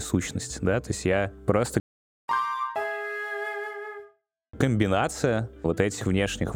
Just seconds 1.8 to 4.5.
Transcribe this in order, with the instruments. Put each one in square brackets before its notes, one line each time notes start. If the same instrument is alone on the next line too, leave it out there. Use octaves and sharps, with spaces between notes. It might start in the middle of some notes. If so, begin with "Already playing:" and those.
[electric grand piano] A#5 C6 G6 [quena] D6
[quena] G#4 [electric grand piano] E5 G#5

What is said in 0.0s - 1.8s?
сущность, да, то есть я просто